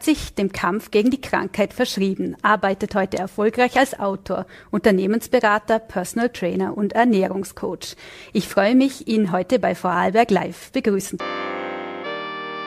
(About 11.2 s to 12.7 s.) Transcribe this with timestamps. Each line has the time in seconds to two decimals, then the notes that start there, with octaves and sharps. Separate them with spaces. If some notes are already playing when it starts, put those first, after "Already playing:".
Already playing: G2 F3 C4 D#4 D5
12.04 D#3 G3 A#3 D4 D5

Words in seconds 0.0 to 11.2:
sich dem Kampf gegen die Krankheit verschrieben, arbeitet heute erfolgreich als Autor, Unternehmensberater, Personal Trainer und Ernährungscoach. Ich freue mich, ihn heute bei Vorarlberg Live begrüßen